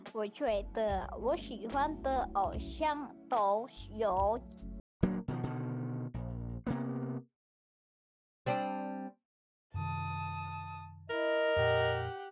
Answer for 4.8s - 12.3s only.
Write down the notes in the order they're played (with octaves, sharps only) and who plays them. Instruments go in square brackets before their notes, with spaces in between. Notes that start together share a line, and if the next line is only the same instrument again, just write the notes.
[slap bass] D#1 F#3 A#3 D4
B2 D#3 F3
B2 D3 D#3
A#1
C3 A#3 B3
[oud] G3 C4 D4
[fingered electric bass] F#2 C3 D#3 [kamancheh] A5 D#6
[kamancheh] E4 [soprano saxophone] A#4 [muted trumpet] D#5
[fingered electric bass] F2 A#2 [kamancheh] G4 F#5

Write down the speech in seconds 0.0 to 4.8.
我觉得我喜欢的偶像都有